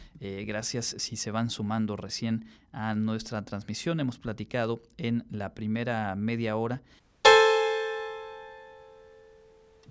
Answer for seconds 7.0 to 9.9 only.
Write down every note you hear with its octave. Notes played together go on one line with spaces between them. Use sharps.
A4 C5 G#5